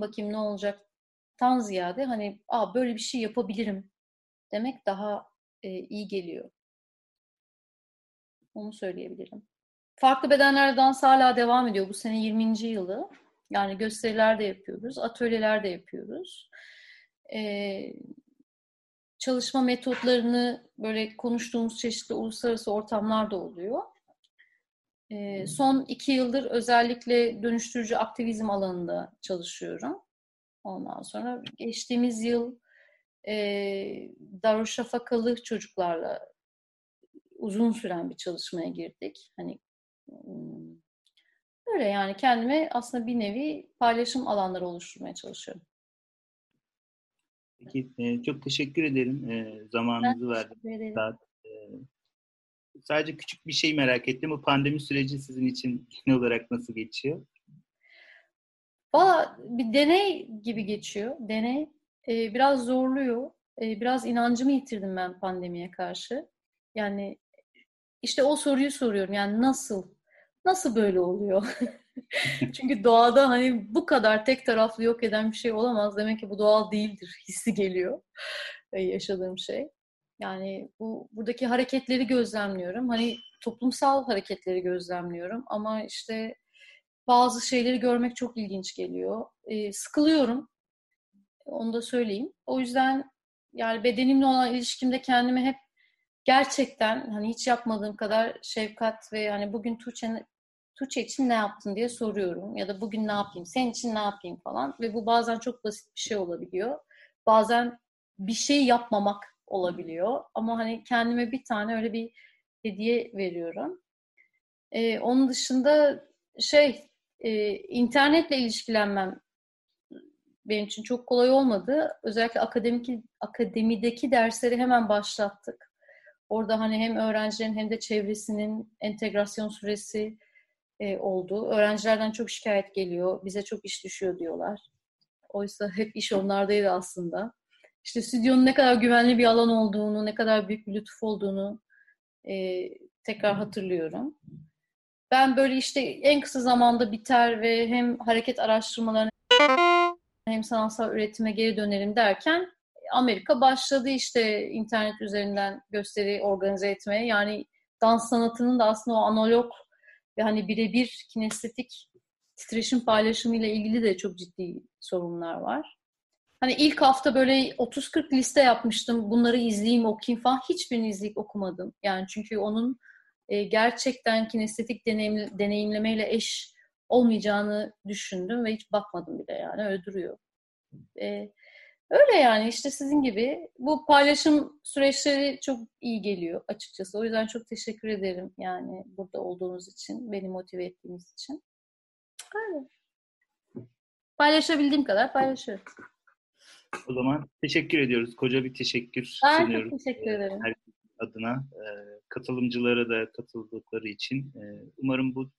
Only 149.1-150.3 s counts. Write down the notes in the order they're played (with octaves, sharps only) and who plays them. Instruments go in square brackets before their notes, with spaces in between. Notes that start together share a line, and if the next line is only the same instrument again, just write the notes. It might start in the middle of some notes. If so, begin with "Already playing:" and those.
[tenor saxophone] B4
D4
C4
F4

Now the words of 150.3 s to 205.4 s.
hem sanatsal üretime geri dönerim derken Amerika başladı işte internet üzerinden gösteri organize etmeye. Yani dans sanatının da aslında o analog ve hani birebir kinestetik titreşim paylaşımı ile ilgili de çok ciddi sorunlar var. Hani ilk hafta böyle 30-40 liste yapmıştım. Bunları izleyeyim, okuyayım falan. Hiçbirini izleyip okumadım. Yani çünkü onun e, gerçekten kinestetik deneyim, deneyimlemeyle eş olmayacağını düşündüm ve hiç bakmadım bile yani öyle duruyor. E, öyle yani işte sizin gibi bu paylaşım süreçleri çok iyi geliyor açıkçası. O yüzden çok teşekkür ederim yani burada olduğunuz için, beni motive ettiğiniz için. Öyle. Paylaşabildiğim kadar paylaşıyorum. O zaman teşekkür ediyoruz. Koca bir teşekkür ben sunuyorum. Ben teşekkür ederim. Her adına e, katılımcılara da katıldıkları için e, umarım bu